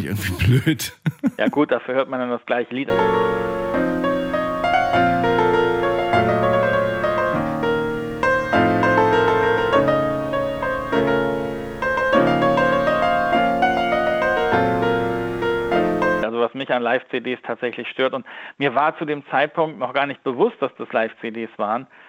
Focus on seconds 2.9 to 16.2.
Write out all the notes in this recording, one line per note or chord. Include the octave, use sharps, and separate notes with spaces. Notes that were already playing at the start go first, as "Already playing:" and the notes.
Already playing: A#2 F#3 A#3 C#4 F4 A#4 C#5
A4
A#4
F3 C4 D#4
C#5
D#5
F5
F#5
A#2 F3 C4 F4 F5
A#4
A4
A#4
C#5
F5
A#2 F#3 A3 F5
D#5
C#5
C#5
C5
C#5
D#5
C5
D#3 A#3 C#4
A#4
C5
A2 F3 A3 C4 D#4 F5
C5
A4
A#4
A4
A#4
A#4
C#3 A3 D#4 C#5
D#5
C#5
C5
C#3 A3 C#4 F4 A#4
A#4
C5
C5
C#3 F3 A#3 D#4 C#5
F5
C#5
C5
C#5
D#5
F5
F3 A#3 C#4 F4 F5
F#5
F5
D#5
D#5
C5
A#4
A#2 F#3 C4 F4 A4
A#4
A#4
F3 A3 D#4 F5
C5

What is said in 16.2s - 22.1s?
Also was mich an Live-CDs tatsächlich stört und mir war zu dem Zeitpunkt noch gar nicht bewusst, dass das Live-CDs waren